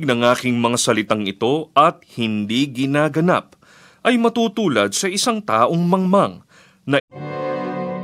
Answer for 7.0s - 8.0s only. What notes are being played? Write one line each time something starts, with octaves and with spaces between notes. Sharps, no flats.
D3 F#3 B3 F#4 C5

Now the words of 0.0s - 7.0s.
ng aking mga salitang ito at hindi ginaganap ay matutulad sa isang taong mangmang na